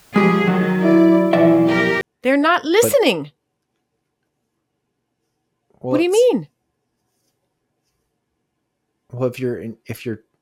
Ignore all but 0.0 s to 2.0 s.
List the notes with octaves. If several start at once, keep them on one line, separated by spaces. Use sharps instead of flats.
F3 G#3 G4 G#4
D#3 F#3
E4 D5
B1 E3 F3 D5 E5
G4 A#4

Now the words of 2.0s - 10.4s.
They're not listening. well, what do you mean? Well, if you're in, if you're